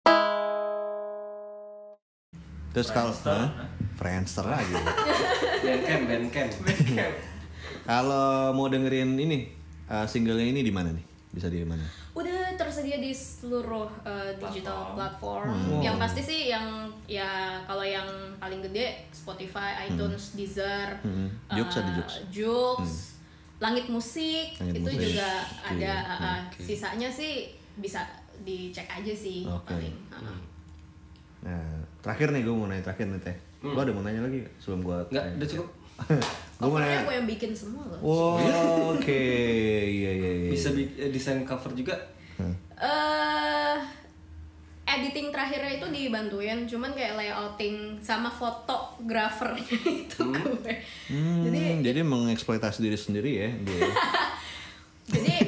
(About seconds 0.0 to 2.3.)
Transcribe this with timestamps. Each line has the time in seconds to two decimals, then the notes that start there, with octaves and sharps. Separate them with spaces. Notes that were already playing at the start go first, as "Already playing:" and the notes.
0.06 G#3 E4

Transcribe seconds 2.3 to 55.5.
Terus kalau Friendster, lagi. Bandcamp, Bandcamp. kalau mau dengerin ini uh, singlenya ini di mana nih? Bisa di mana? Udah tersedia di seluruh uh, digital platform. Hmm. Yang pasti sih yang ya kalau yang paling gede Spotify, iTunes, Deezer, Hmm. uh, Joox ada Joox? Joox, Langit Musik Langit itu Musik. juga Oke, ada. uh, uh, oke. Sisanya sih bisa dicek aja sih Oke. paling. uh, uh. Nah, terakhir nih gue mau nanya terakhir nih teh. Lo ada mau nanya lagi sebelum gue? Enggak, udah cukup. gue mau nanya. gue yang bikin semua loh. Wow, oke, iya iya iya. Bisa bi- eh, desain cover juga. eh editing terakhirnya itu dibantuin, cuman kayak layouting sama fotografernya itu gue. Hmm, Jadi jadi, mengeksploitasi diri sendiri ya dia. jadi